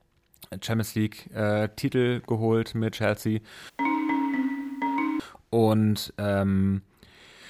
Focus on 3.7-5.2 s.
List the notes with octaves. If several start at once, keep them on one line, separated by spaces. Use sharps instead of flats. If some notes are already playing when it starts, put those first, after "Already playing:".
C#4
D#4
C#4
C4
C#4
D#4